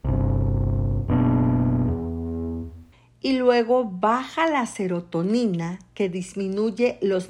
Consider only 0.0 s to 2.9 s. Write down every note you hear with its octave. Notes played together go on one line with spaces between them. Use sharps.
G1 C2
F#1 B2 D4
E2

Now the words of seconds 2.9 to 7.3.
y luego baja la serotonina que disminuye los